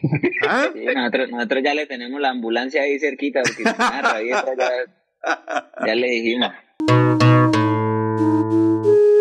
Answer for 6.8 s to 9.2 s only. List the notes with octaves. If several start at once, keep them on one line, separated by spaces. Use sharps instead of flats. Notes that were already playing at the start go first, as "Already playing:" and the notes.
Already playing: D#4
B2
B2
A2
D#4
E4
G#4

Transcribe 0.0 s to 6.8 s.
¿Ah? Sí, nosotros, nosotros, ya le tenemos la ambulancia ahí cerquita, porque ya, ya le dijimos.